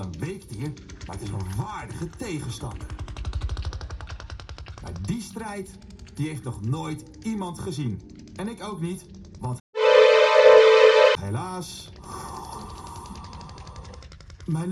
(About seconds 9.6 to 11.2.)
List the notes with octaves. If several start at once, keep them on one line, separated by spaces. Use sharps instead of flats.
A4 B4 C5 D5 D#5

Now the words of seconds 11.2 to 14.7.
helaas... Mijn